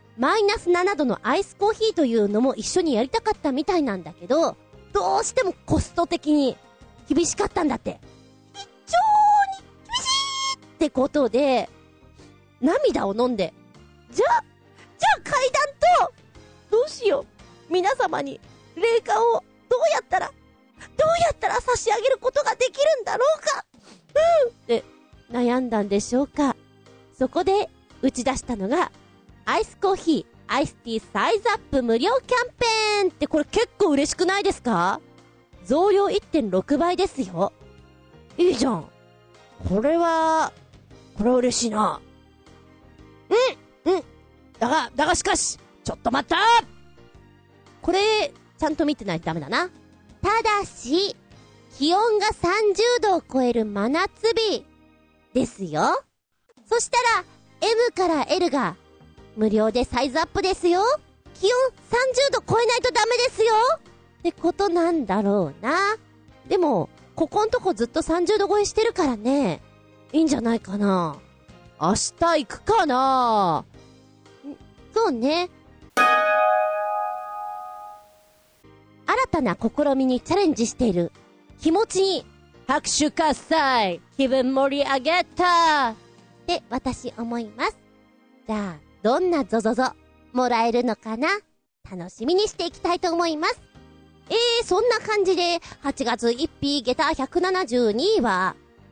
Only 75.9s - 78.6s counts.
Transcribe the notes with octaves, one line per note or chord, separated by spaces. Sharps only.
D#5 F#5 G#5 D#6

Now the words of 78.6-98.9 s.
新たな試みにチャレンジしている気持ちに拍手喝采気分盛り上げたって私思います。じゃあ、どんなゾゾゾもらえるのかな？楽しみにしていきたいと思います。えー、そんな感じで、8月1日下駄172位は、